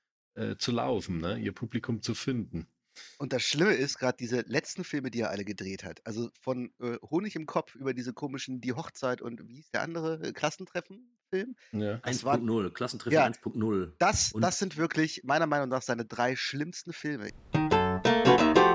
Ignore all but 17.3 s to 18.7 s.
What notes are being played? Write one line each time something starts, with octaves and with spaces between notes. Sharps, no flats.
D#3
F#2 A4
A3 A#3
F3 A3 C#4 F#4 B4
D#2 D#3 E5
F3 A3 F#4 G4 C5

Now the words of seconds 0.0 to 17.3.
äh, zu laufen, ne? ihr Publikum zu finden. Und das Schlimme ist gerade diese letzten Filme, die er alle gedreht hat. Also von äh, Honig im Kopf über diese komischen Die Hochzeit und wie hieß der andere äh, Klassentreffen-Film? Ja. 1.0, Klassentreffen ja, 1.0. Das, das sind wirklich meiner Meinung nach seine drei schlimmsten Filme.